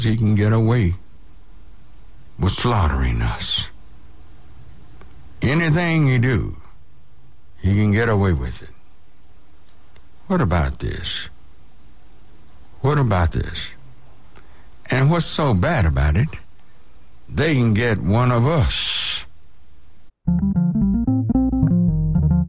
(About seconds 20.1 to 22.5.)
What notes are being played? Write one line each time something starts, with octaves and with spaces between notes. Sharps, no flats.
D2 F3
G3
D3 F3
A3
A#1 G3
A#3
A2 C4
A#3
A#1 C4
C4
A2 D#3
F3
F1 D#3
D#2 D3 F3
D#3
F3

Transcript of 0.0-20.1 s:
he can get away with slaughtering us. Anything he do, he can get away with it. What about this? What about this? And what's so bad about it? They can get one of us